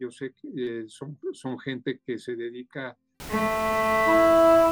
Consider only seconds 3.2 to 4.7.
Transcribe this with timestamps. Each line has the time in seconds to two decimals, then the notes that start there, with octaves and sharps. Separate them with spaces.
3.31 A3
4.08 E4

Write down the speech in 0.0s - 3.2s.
Yo sé que eh, son, son gente que se dedica